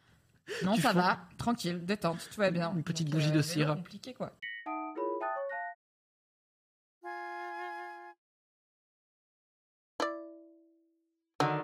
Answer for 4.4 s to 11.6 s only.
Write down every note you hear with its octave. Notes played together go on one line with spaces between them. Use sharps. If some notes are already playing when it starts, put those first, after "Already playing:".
A#6 B6 C#7 F#7
D#4 E5 F#5 A5 D#6 D7
E4 F4 G#4 A#4 C#5 B5
E5 G5 A5 D#6 F#6 A6
C#5 C#6
F5 A5 F#6 A#6
F4 G#5
E4 D5
D3 D#3 F#3